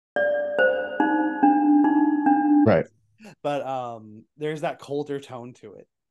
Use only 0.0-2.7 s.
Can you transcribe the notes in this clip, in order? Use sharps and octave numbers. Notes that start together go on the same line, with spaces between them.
D5
C5
D#4
D4
D#4
D4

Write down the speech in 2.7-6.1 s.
Right but um there's that colder tone to it